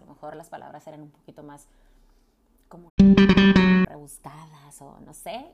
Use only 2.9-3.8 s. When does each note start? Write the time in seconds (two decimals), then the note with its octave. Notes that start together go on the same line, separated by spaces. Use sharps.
2.99 G3
3.17 G3
3.29 F#3
3.37 G3
3.56 F#3